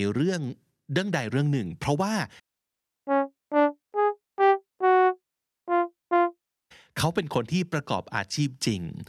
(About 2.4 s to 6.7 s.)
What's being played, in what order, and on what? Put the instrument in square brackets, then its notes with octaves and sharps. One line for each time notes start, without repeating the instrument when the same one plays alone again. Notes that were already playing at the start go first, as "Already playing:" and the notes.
[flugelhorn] C#4
D4
G#4
G4
F#4
F4
F4